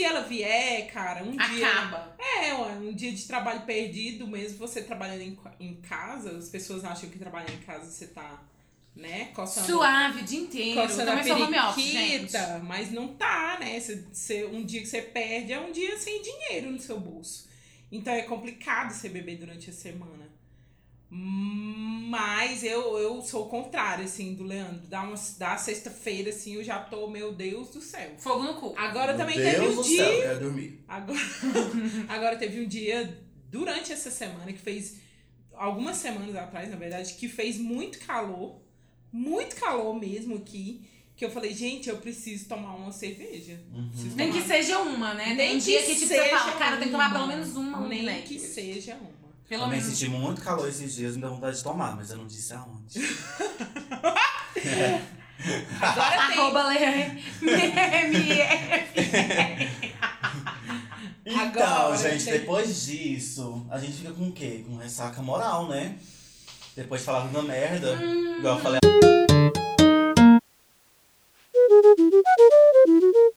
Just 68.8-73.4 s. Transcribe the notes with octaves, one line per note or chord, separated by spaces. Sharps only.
G#4
F4
D3
G#5
D#4
A#3
B4
G#4
G#4
E4
G4
F#5
A#4
D5
C5
E4
F#4
A#4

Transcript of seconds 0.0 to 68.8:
ela vier, cara, um dia. Acaba. É, um dia de trabalho perdido, mesmo você trabalhando em, em casa, as pessoas acham que trabalhar em casa você tá, né, coçando, Suave o dia inteiro. coçando a Também sou home office, gente. periquita, mas não tá, né? Você, você- um dia que você perde é um dia sem dinheiro no seu bolso. Então é complicado você beber durante a semana. Mas eu, eu sou o contrário, assim, do Leandro. Dá, uma, dá sexta-feira, assim, eu já tô, meu Deus do céu. Fogo no cu. Agora Meu também Deus teve um do dia. céu, eu quero dormir. Agora, agora teve um dia durante essa semana que fez algumas semanas atrás, na verdade, que fez muito calor, muito calor mesmo aqui, que eu falei, gente, eu preciso tomar uma cerveja. Uhum. Preciso Nem que tomar. seja uma, né? Nem Tem que dia que tipo, você fala, cara, tem que tomar uma. pelo menos uma. um Nem né? que seja uma. Pelo Também menos. senti muito calor esses dias, me dá vontade de tomar, mas eu não disse aonde. Agora tem. Arroba. Então, Agora, gente, tem- depois disso, a gente fica com o quê? Com ressaca moral, né? Depois de falar da merda, igual eu falei